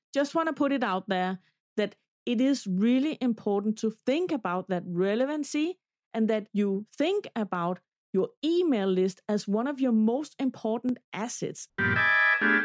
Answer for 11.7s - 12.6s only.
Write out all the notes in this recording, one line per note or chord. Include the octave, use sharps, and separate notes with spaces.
G2 A#2 F3 B3 G4
B4 D#5 E5 G#5 A5 D6
A3 B3 D4 F4 G4 G#4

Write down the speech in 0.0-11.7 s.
Just want to put it out there that it is really important to think about that relevancy and that you think about your email list as one of your most important assets.